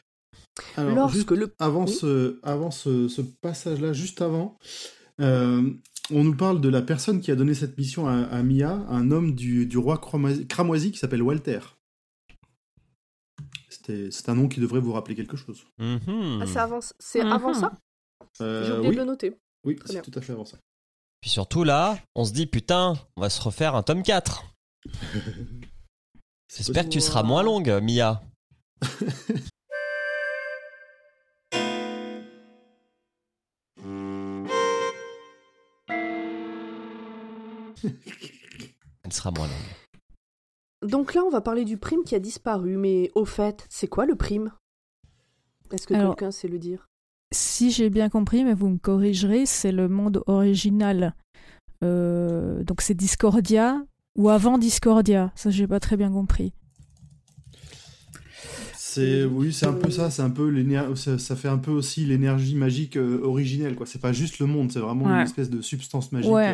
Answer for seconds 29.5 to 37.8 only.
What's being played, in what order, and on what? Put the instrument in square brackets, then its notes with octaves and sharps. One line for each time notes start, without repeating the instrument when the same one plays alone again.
[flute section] C5 D5 G6
[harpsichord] A3 B3 D#4 F4 B4
[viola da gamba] G2
A#4 C5
[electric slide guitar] A3 A#3 [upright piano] E4 [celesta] F5 B6 C7